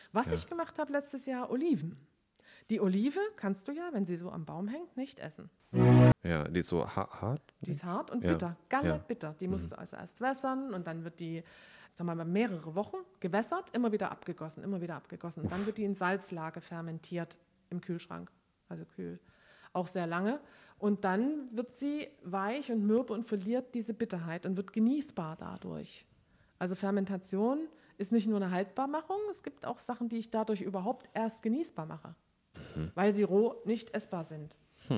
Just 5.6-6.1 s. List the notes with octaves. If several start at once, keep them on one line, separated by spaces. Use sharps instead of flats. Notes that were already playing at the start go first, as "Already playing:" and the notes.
B2 F#3 B3 D#4